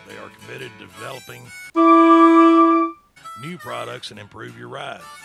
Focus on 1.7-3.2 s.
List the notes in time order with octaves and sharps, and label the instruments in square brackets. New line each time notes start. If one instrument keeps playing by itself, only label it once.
[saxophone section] E4 [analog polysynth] D6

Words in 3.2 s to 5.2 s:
new products and improve your ride.